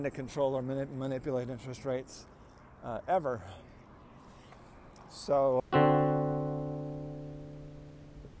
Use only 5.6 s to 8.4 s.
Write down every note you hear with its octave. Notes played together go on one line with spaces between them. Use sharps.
D3 C4 F#4